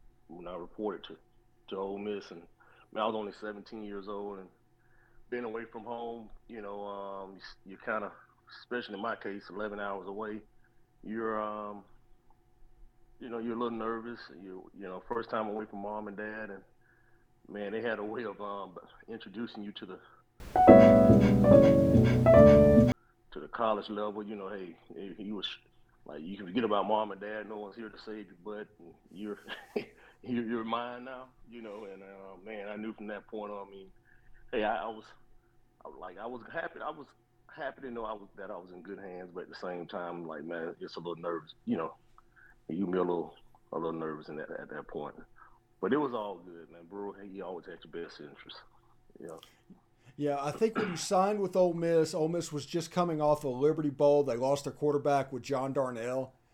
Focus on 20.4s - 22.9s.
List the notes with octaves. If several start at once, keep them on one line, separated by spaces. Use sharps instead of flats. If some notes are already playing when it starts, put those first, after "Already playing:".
F#5
B1 A2 G3 B3 D4 C#5 E5
C#2 B2 G3 B3 D4
D5
F#1 F#2 E3 C#5
B1 B2 A3
E5
E1 D2 D3 D5
B2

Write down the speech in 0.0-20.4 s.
when I reported to to Ole Miss, and I was only 17 years old, and being away from home, you know, um, you, you kind of, especially in my case, 11 hours away, you're, um, you know, you're a little nervous. You, you know, first time away from mom and dad, and man, they had a way of um, introducing you to the